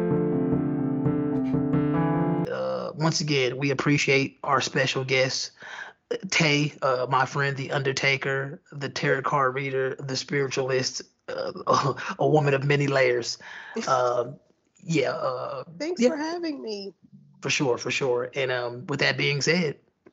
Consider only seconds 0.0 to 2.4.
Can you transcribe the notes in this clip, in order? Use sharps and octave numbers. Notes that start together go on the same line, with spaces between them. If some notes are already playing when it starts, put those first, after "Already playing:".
Already playing: F3 A3
D3
C3
D3
C3
D3
C3
D3
D3
E3
F3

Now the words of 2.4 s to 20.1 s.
uh, once again, we appreciate our special guests. Tay, uh, my friend, the Undertaker, the tarot card reader, the spiritualist, uh, a woman of many layers. Um, yeah. Uh, Thanks yeah, for having me. for sure, for sure. And um, with that being said,